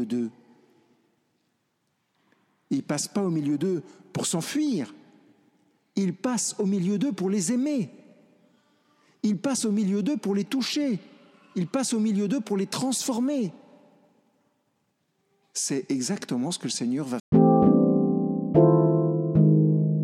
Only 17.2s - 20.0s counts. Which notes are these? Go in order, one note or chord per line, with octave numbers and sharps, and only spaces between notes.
E3 A3 C4 G4
G3 B3 C4 D4
D#3 E4 F4 A4 C5
D#3 G#3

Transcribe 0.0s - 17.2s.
d'eux. Il passe pas au milieu d'eux pour s'enfuir. Il passe au milieu d'eux pour les aimer. Il passe au milieu d'eux pour les toucher. Il passe au milieu d'eux pour les transformer. C'est exactement ce que le Seigneur va